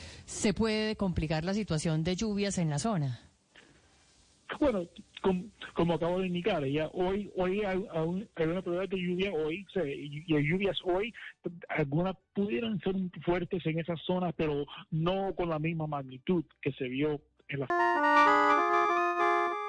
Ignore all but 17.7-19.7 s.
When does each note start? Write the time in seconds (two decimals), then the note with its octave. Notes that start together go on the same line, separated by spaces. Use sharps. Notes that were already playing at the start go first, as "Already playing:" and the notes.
Already playing: F4
17.79 A#5
17.95 D4
18.03 A#5
18.16 D6
18.26 G#4 B5
18.49 D6
18.57 F4
18.73 D6
18.88 F4
18.96 D#6
19.19 G#4 D6
19.50 G#4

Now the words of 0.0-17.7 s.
se puede complicar la situación de lluvias en la zona? Bueno, como, acabo de indicar, ya hoy hoy hay, una probabilidad de lluvia hoy, y hay lluvias hoy, algunas pudieran ser fuertes en esas zonas, pero no con la misma magnitud que se vio en la